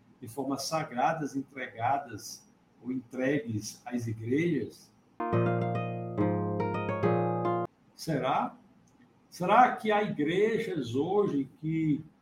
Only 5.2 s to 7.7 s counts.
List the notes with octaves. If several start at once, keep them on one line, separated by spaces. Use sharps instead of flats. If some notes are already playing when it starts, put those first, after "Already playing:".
Already playing: A#3 D#4 F4
A#2 F3 D#5
F5
F5
D#5
G#2 F3
A#4
D#5
C#5
A#2 F3 G#4
F4